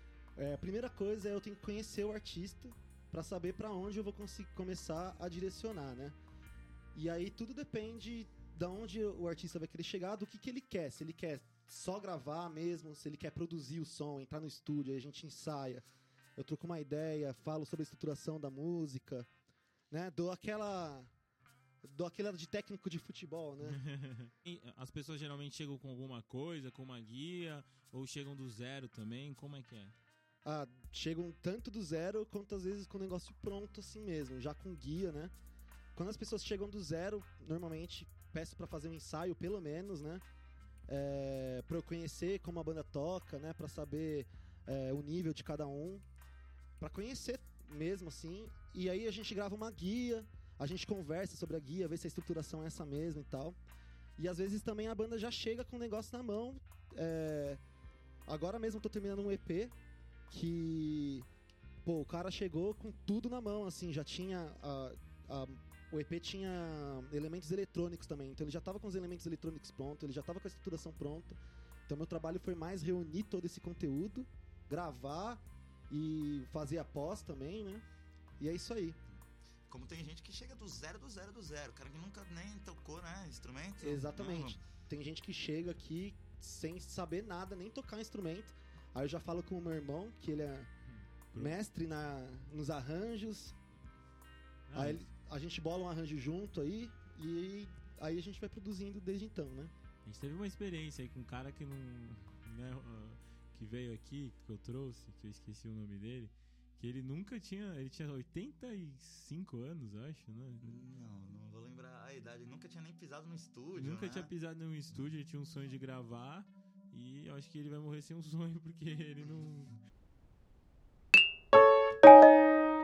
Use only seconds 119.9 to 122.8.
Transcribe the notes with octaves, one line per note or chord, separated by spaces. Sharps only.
E7 F7
A4 C#5
D#4 C#5 G#5
D#5